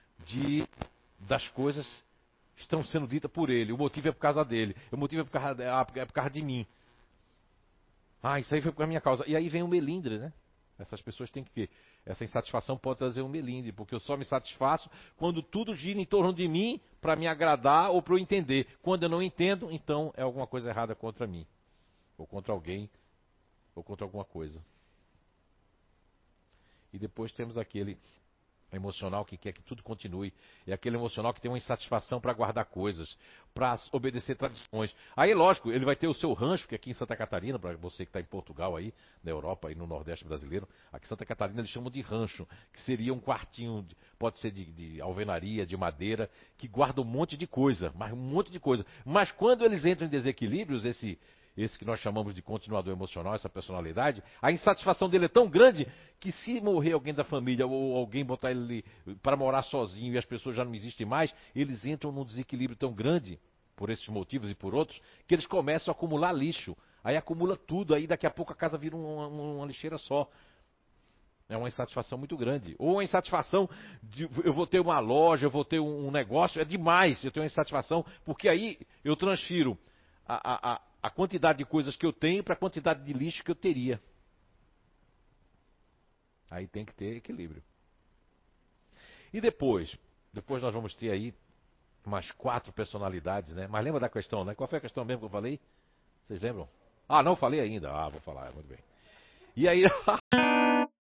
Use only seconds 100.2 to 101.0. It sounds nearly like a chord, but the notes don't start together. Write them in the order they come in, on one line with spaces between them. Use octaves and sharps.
B3 D#4 D4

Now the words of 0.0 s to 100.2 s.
de das coisas estão sendo ditas por ele. O motivo é por causa dele. O motivo é por causa, é por causa de mim. Ah, isso aí foi por minha causa. E aí vem o melindre, né? Essas pessoas têm que. Essa insatisfação pode trazer um melindre, porque eu só me satisfaço quando tudo gira em torno de mim para me agradar ou para eu entender. Quando eu não entendo, então é alguma coisa errada contra mim, ou contra alguém, ou contra alguma coisa. E depois temos aquele emocional que quer que tudo continue. É aquele emocional que tem uma insatisfação para guardar coisas, para obedecer tradições. Aí, lógico, ele vai ter o seu rancho, que aqui em Santa Catarina, para você que está em Portugal aí, na Europa e no Nordeste brasileiro, aqui em Santa Catarina eles chamam de rancho, que seria um quartinho, pode ser de, de alvenaria, de madeira, que guarda um monte de coisa, mas um monte de coisa. Mas quando eles entram em desequilíbrios, esse esse que nós chamamos de continuador emocional, essa personalidade, a insatisfação dele é tão grande que se morrer alguém da família ou alguém botar ele para morar sozinho e as pessoas já não existem mais, eles entram num desequilíbrio tão grande, por esses motivos e por outros, que eles começam a acumular lixo. Aí acumula tudo, aí daqui a pouco a casa vira uma, uma lixeira só. É uma insatisfação muito grande. Ou uma insatisfação de eu vou ter uma loja, eu vou ter um negócio, é demais. Eu tenho uma insatisfação, porque aí eu transfiro a, a, a quantidade de coisas que eu tenho para a quantidade de lixo que eu teria. Aí tem que ter equilíbrio. E depois, depois nós vamos ter aí umas quatro personalidades, né? Mas lembra da questão, né? Qual foi a questão mesmo que eu falei? Vocês lembram? Ah, não falei ainda. Ah, vou falar, muito bem. E aí,